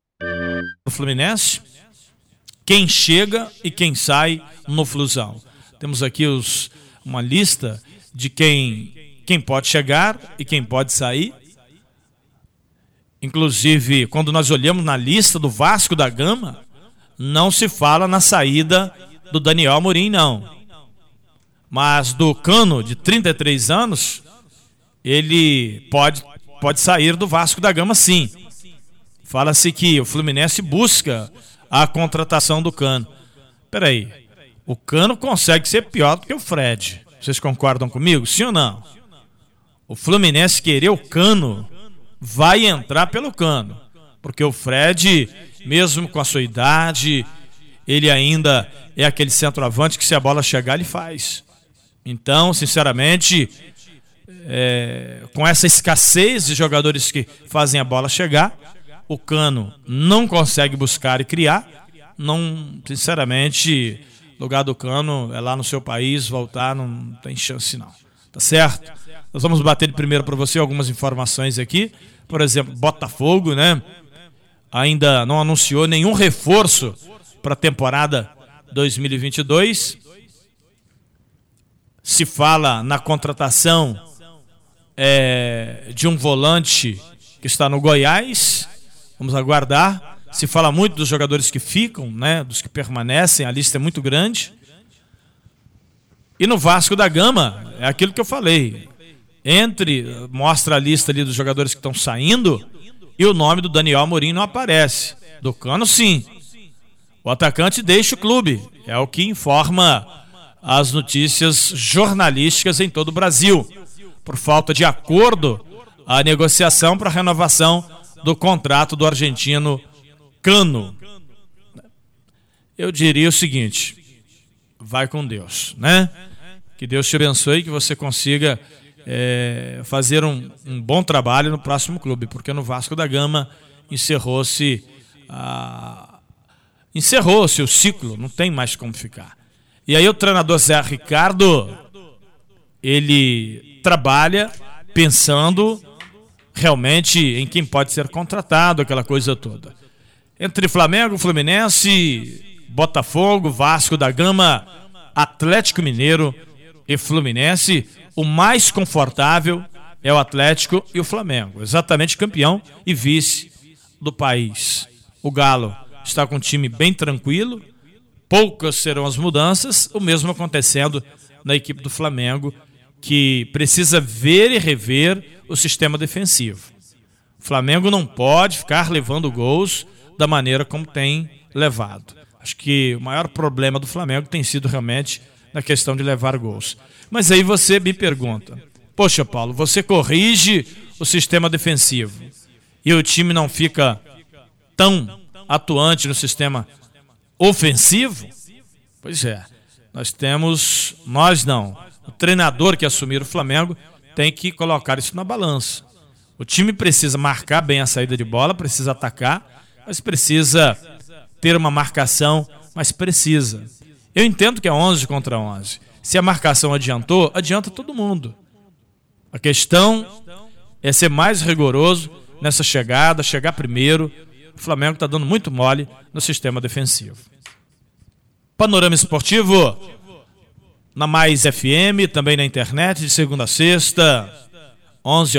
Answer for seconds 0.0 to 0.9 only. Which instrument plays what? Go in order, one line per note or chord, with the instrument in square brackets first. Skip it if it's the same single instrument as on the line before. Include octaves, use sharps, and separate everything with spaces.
[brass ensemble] F2 [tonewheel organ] D5 [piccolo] G6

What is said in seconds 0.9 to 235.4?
o Fluminense, quem chega e quem sai no Flusão. Temos aqui os, uma lista de quem, quem pode chegar e quem pode sair. Inclusive, quando nós olhamos na lista do Vasco da Gama, não se fala na saída do Daniel Amorim, não. Mas do Cano, de 33 anos, ele pode pode sair do Vasco da Gama sim. Fala-se que o Fluminense busca a contratação do Cano. Peraí, o Cano consegue ser pior do que o Fred. Vocês concordam comigo? Sim ou não? O Fluminense querer o Cano vai entrar pelo Cano. Porque o Fred, mesmo com a sua idade, ele ainda é aquele centroavante que se a bola chegar, ele faz. Então, sinceramente, é, com essa escassez de jogadores que fazem a bola chegar, o Cano não consegue buscar e criar. Não, sinceramente, lugar do Cano é lá no seu país, voltar não tem chance não. Tá certo? Nós vamos bater primeiro para você algumas informações aqui. Por exemplo, Botafogo, né? Ainda não anunciou nenhum reforço para a temporada 2022. Se fala na contratação é, de um volante que está no Goiás. Vamos aguardar. Se fala muito dos jogadores que ficam, né, dos que permanecem, a lista é muito grande. E no Vasco da Gama, é aquilo que eu falei. Entre, mostra a lista ali dos jogadores que estão saindo e o nome do Daniel Amorim não aparece. Do Cano, sim. O atacante deixa o clube. É o que informa as notícias jornalísticas em todo o Brasil por falta de acordo, a negociação para renovação do contrato do argentino Cano. Eu diria o seguinte: vai com Deus, né? Que Deus te abençoe e que você consiga é, fazer um, um, bom trabalho no próximo clube, porque no Vasco da Gama encerrou-se encerrou-se o ciclo, não tem mais como ficar. E aí o treinador Zé Ricardo, ele trabalha pensando realmente em quem pode ser contratado, aquela coisa toda. Entre Flamengo, Fluminense, Botafogo, Vasco da Gama, Atlético Mineiro e Fluminense, o mais confortável é o Atlético e o Flamengo, exatamente campeão e vice do país. O Galo está com um time bem tranquilo, poucas serão as mudanças, o mesmo acontecendo na equipe do Flamengo que precisa ver e rever o sistema defensivo. O Flamengo não pode ficar levando gols da maneira como tem levado. Acho que o maior problema do Flamengo tem sido realmente na questão de levar gols. Mas aí você me pergunta: Poxa, Paulo, você corrige o sistema defensivo e o time não fica tão atuante no sistema ofensivo? Pois é. Nós temos, nós não, o treinador que assumir o Flamengo tem que colocar isso na balança. O time precisa marcar bem a saída de bola, precisa atacar, mas precisa ter uma marcação mais precisa. Eu entendo que é 11 contra 11. Se a marcação adiantou, adianta todo mundo. A questão é ser mais rigoroso nessa chegada, chegar primeiro. O Flamengo está dando muito mole no sistema defensivo. Panorama Esportivo na Mais FM, também na internet, de segunda a sexta, 11